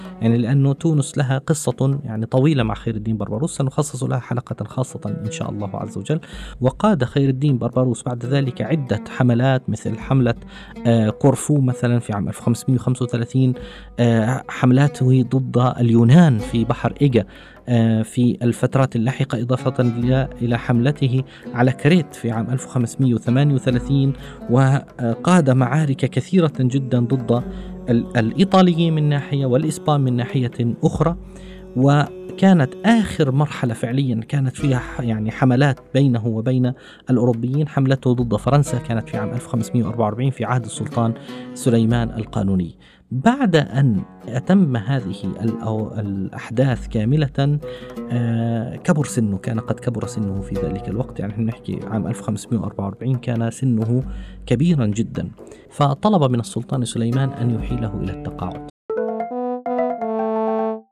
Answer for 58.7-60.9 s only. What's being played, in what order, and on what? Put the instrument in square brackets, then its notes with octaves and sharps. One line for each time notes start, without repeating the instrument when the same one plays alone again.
[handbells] A4
[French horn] A3 [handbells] B4
[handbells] F5
F5
[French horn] B3
[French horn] B3 [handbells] F5
[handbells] E5
F5
[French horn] A3 [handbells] F5
[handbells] G5
A5
G5
G5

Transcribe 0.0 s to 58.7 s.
يعني لأنه تونس لها قصة يعني طويلة مع خير الدين بربروس. سنخصص لها حلقة خاصة إن شاء الله عز وجل. وقاد خير الدين بربروس بعد ذلك عدة حملات مثل حملة آه، كورفو مثلا في عام 1535 آه، حملاته ضد اليونان في بحر إيجا. في الفترات اللاحقة إضافة إلى حملته على كريت في عام 1538 وقاد معارك كثيرة جدا ضد الإيطاليين من ناحية والإسبان من ناحية أخرى. وكانت آخر مرحلة فعليا كانت فيها يعني حملات بينه وبين الأوروبيين. حملته ضد فرنسا كانت في عام 1544 في عهد السلطان سليمان القانوني. بعد أن أتم هذه الأحداث كاملة آه، كبر سنه كان قد كبر سنه في ذلك الوقت. يعني نحكي عام 1544 كان سنه كبيرا جدا. فطلب من السلطان سليمان أن يحيله إلى التقاعد.